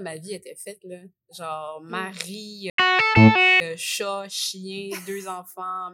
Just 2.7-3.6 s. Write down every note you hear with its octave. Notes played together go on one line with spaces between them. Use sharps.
F#4
A4
A2 A4
F#4